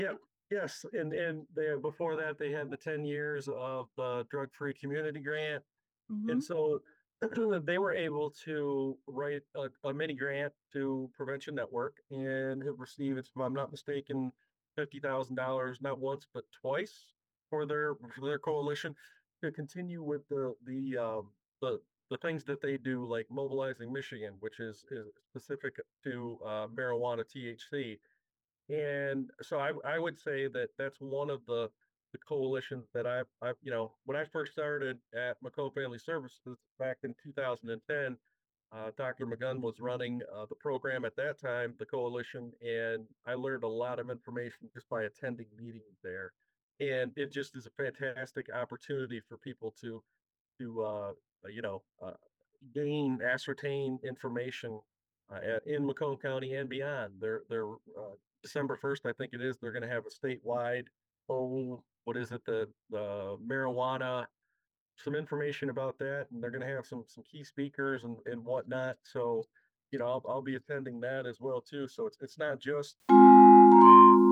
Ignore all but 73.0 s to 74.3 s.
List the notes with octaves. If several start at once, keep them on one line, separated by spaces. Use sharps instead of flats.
G#3 C4 F4 G#5
A#5
C6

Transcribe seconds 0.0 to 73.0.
Yeah, yes, and and they before that they had the ten years of the drug free community grant, Mhm. and so they were able to write a, a mini grant to Prevention Network and have received, if I'm not mistaken, fifty thousand dollars, not once, but twice for their, for their coalition to continue with the, the, um, the, the things that they do, like mobilizing Michigan, which is, is specific to, uh, marijuana THC. And so I, I would say that that's one of the, the coalitions that I, I, you know, when I first started at Macomb Family Services back in two thousand and ten, uh, Dr. McGunn was running uh, the program at that time, the coalition, and I learned a lot of information just by attending meetings there. And it just is a fantastic opportunity for people to, to uh, you know, uh, gain, ascertain information uh, at, in Macomb County and beyond. They're, they're uh, December first, I think it is. They're going to have a statewide, oh, what is it, the the marijuana some information about that, and they're gonna have some, some key speakers and, and whatnot, so, you know, I'll, I'll be attending that as well too, so it's, it's not just